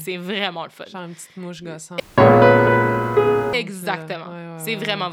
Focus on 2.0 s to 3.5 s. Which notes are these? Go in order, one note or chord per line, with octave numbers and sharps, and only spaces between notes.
A#1 A#2 G#3 B3 C#5
B4
B4
G#4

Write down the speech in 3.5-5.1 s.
Exactement. là. Ouais, ouais, c'est ouais, vraiment, ouais.